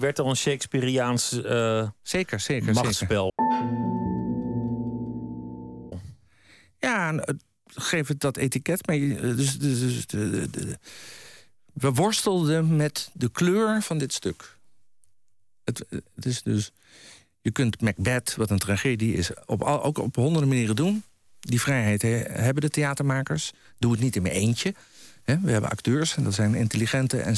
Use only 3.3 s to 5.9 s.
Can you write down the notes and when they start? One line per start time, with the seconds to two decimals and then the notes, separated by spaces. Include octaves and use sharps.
3.39 B3 A5
3.60 A#2
3.83 F#3
4.04 B1
4.27 B3
4.48 A#2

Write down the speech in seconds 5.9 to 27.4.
Zeker. Ja, geef het dat etiket. Maar dus, dus, dus de, de, we worstelden met de kleur van dit stuk. Het, is dus je kunt Macbeth, wat een tragedie is, op, ook op honderden manieren doen. Die vrijheid hebben de theatermakers. Doe het niet in mijn eentje. We hebben acteurs, en dat zijn intelligente en